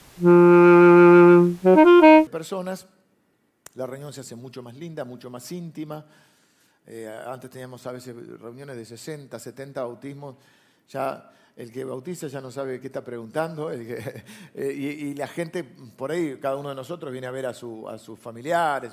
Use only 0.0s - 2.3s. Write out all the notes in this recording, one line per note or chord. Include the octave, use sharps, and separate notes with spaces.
F3
F#3
D#4
F4
D#4